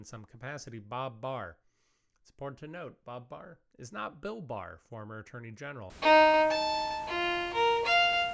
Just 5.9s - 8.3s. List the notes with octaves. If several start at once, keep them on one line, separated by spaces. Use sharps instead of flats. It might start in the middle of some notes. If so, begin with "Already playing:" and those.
D#4
A5
F4
A#4
F5